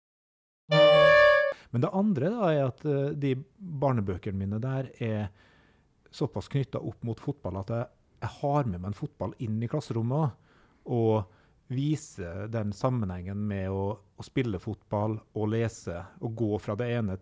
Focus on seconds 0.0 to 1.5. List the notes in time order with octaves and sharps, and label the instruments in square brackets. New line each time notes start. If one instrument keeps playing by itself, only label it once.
[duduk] D#3 [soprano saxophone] D5
[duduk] C#5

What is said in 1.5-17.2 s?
Men det andre da er at de barnebøkene mine der er såpass knytta opp mot fotball at jeg, jeg, har med meg en fotball inn i klasserommet. Og vise den sammenhengen med å, å, spille fotball og lese, og gå fra det ene